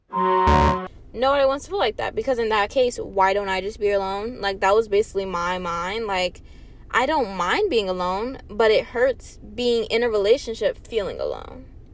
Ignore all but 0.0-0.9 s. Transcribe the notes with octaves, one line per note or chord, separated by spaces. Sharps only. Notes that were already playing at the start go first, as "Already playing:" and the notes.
F#3 A#5 C6
D2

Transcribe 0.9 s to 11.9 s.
Nobody wants to feel like that because in that case, why don't I just be alone? Like that was basically my mind. Like I don't mind being alone, but it hurts being in a relationship feeling alone.